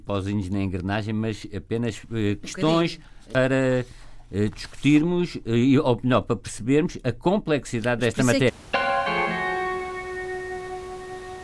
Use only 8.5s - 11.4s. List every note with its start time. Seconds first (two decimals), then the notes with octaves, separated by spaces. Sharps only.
8.74 C#5 F5 G5 C6 F#6
9.06 F3 A3 G#4 C#5 G5
9.31 F#4